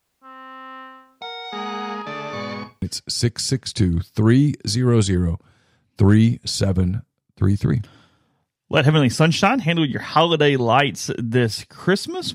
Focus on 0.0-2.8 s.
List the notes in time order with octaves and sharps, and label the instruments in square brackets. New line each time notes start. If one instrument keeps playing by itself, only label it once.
[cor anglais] C4
[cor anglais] A#4 [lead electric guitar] F#5
[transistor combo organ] G#3 A#3 [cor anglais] G#4
[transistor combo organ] D3 A3 [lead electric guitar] D5
[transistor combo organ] G#2 B2 C#6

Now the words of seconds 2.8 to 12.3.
It's 662 300 3733. Let Heavenly Sunshine handle your holiday lights this Christmas.